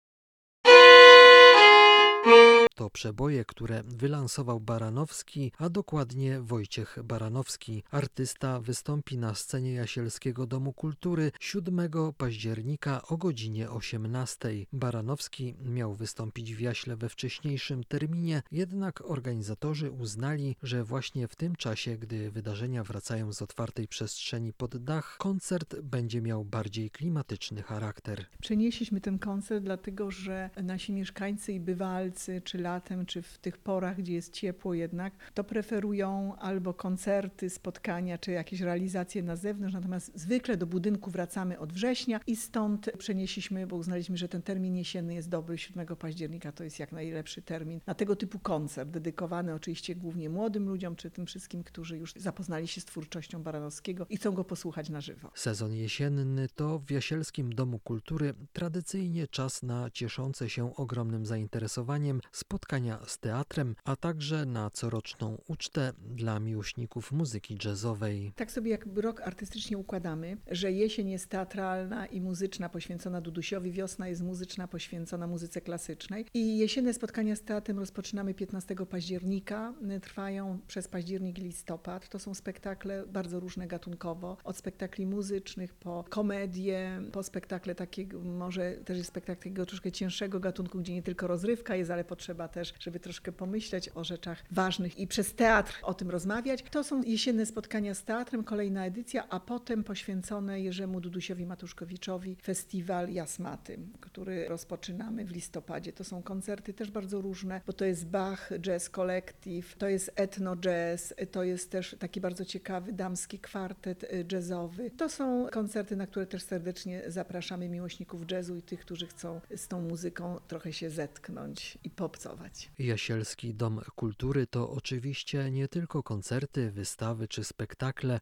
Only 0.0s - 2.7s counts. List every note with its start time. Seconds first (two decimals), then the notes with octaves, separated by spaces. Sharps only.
0.66 F4 B4
1.54 F4 G#4
2.24 A#3 D6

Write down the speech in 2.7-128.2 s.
To przeboje, które wylansował Baranowski, a dokładnie Wojciech Baranowski. Artysta wystąpi na scenie Jasielskiego Domu Kultury 7 października o godzinie 18. Baranowski miał wystąpić w Jaśle we wcześniejszym terminie, jednak organizatorzy uznali, że właśnie w tym czasie, gdy wydarzenia wracają z otwartej przestrzeni pod dach, koncert będzie miał bardziej klimatyczny charakter. Przenieśliśmy ten koncert dlatego, że nasi mieszkańcy i bywalcy, czy latem, czy w tych porach, gdzie jest ciepło jednak, to preferują albo koncerty, spotkania, czy jakieś realizacje na zewnątrz, natomiast zwykle do budynku wracamy od września i stąd przenieśliśmy, bo uznaliśmy, że ten termin jesienny jest dobry, 7 października to jest jak najlepszy termin na tego typu koncert, dedykowany oczywiście głównie młodym ludziom, czy tym wszystkim, którzy już zapoznali się z twórczością Baranowskiego i chcą go posłuchać na żywo. Sezon jesienny to w Jasielskim Domu Kultury tradycyjnie czas na cieszące się ogromnym zainteresowaniem spotkania z teatrem, a także na coroczną ucztę dla miłośników muzyki jazzowej. Tak sobie jak rok artystycznie układamy, że jesień jest teatralna i muzyczna poświęcona Dudusiowi, wiosna jest muzyczna poświęcona muzyce klasycznej i jesienne spotkania z teatrem rozpoczynamy 15 października, trwają przez październik i listopad. To są spektakle bardzo różne gatunkowo, od spektakli muzycznych po komedie, po spektakle takiego, może też jest spektakl takiego troszkę cięższego gatunku, gdzie nie tylko rozrywka jest, ale potrzeba też, żeby troszkę pomyśleć o rzeczach ważnych i przez teatr o tym rozmawiać. To są jesienne spotkania z teatrem, kolejna edycja, a potem poświęcone Jerzemu Dudusiowi Matuszkowiczowi festiwal Jasmaty, który rozpoczynamy w listopadzie. To są koncerty też bardzo różne, bo to jest Bach Jazz Collective, to jest Etno Jazz, to jest też taki bardzo ciekawy damski kwartet y, jazzowy. To są koncerty, na które też serdecznie zapraszamy miłośników jazzu i tych, którzy chcą z tą muzyką trochę się zetknąć i popcą pracować. Jasielski Dom Kultury to oczywiście nie tylko koncerty, wystawy czy spektakle,